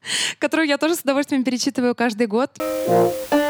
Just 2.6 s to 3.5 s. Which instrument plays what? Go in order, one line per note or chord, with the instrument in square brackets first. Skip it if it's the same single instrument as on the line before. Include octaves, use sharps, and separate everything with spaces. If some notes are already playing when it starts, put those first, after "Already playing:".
Already playing: [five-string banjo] C4 D#4
[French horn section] A#2 F3 A#3 F4
[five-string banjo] D4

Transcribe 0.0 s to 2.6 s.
которую я тоже с удовольствием перечитываю каждый год.